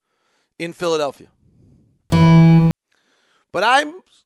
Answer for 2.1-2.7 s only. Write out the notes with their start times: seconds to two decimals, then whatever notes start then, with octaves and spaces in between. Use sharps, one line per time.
2.12 E3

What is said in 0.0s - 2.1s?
in Philadelphia.